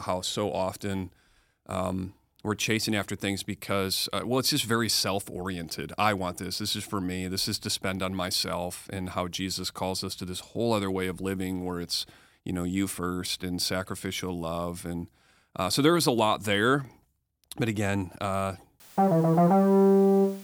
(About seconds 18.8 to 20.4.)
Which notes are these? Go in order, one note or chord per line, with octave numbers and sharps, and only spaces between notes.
G3
E3
E3
F3
G3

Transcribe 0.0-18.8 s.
how so often um, we're chasing after things because, uh, well, it's just very self oriented. I want this. This is for me. This is to spend on myself. And how Jesus calls us to this whole other way of living where it's, you know, you first and sacrificial love. And uh, so there was a lot there. But again, uh,